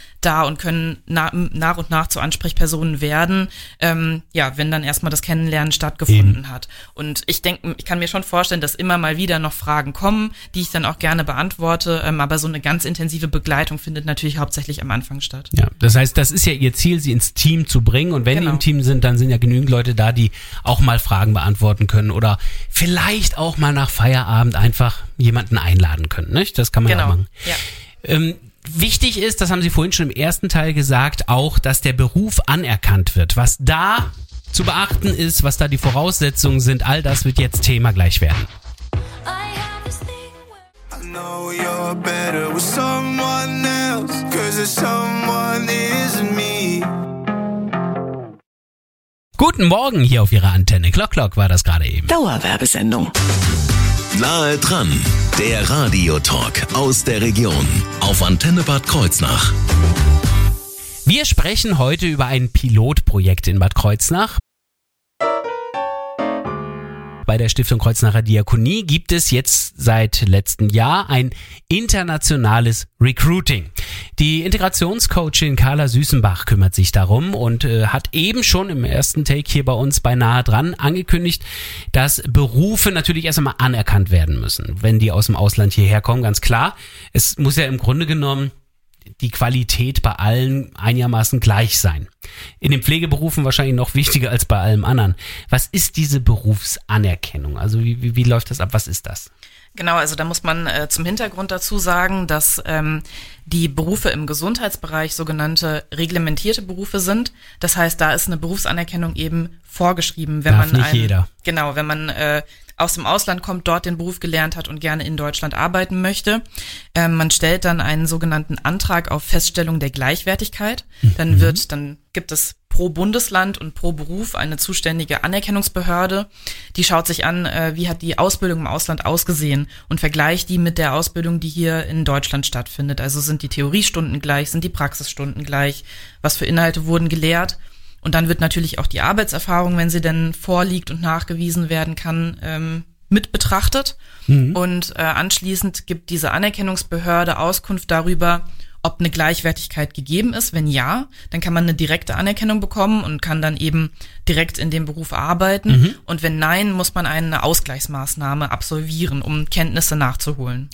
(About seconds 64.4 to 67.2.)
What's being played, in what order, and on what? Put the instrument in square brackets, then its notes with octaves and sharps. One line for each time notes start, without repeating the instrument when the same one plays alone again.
[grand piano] E4 A#4 C#5 D5 E5
A#4 B4
C#5 G5 A5
A3 C4 D#4 C#5 D5 F5
D2 G#3 D6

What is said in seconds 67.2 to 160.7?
Bei der Stiftung Kreuznacher Diakonie gibt es jetzt seit letztem Jahr ein internationales Recruiting. Die Integrationscoachin Carla Süßenbach kümmert sich darum und äh, hat eben schon im ersten Take hier bei uns bei Nahe dran angekündigt, dass Berufe natürlich erst einmal anerkannt werden müssen, wenn die aus dem Ausland hierher kommen, ganz klar. Es muss ja im Grunde genommen die Qualität bei allen einigermaßen gleich sein. In den Pflegeberufen wahrscheinlich noch wichtiger als bei allem anderen. Was ist diese Berufsanerkennung? Also wie, wie, wie läuft das ab? Was ist das? Genau, also da muss man äh, zum Hintergrund dazu sagen, dass ähm, die Berufe im Gesundheitsbereich sogenannte reglementierte Berufe sind. Das heißt, da ist eine Berufsanerkennung eben vorgeschrieben, wenn Darf man nicht einen, jeder. genau, wenn man äh, aus dem Ausland kommt, dort den Beruf gelernt hat und gerne in Deutschland arbeiten möchte. Ähm, man stellt dann einen sogenannten Antrag auf Feststellung der Gleichwertigkeit. Dann wird, dann gibt es pro Bundesland und pro Beruf eine zuständige Anerkennungsbehörde. Die schaut sich an, äh, wie hat die Ausbildung im Ausland ausgesehen und vergleicht die mit der Ausbildung, die hier in Deutschland stattfindet. Also sind die Theoriestunden gleich, sind die Praxisstunden gleich, was für Inhalte wurden gelehrt. Und dann wird natürlich auch die Arbeitserfahrung, wenn sie denn vorliegt und nachgewiesen werden kann, ähm, mit betrachtet. Und äh, anschließend gibt diese Anerkennungsbehörde Auskunft darüber, ob eine Gleichwertigkeit gegeben ist. Wenn ja, dann kann man eine direkte Anerkennung bekommen und kann dann eben direkt in dem Beruf arbeiten. Und wenn nein, muss man eine Ausgleichsmaßnahme absolvieren, um Kenntnisse nachzuholen.